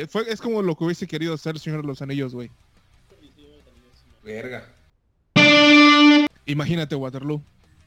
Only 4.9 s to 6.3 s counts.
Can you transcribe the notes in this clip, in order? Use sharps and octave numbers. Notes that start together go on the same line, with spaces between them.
D4 D5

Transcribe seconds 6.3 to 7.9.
Imagínate Waterloo.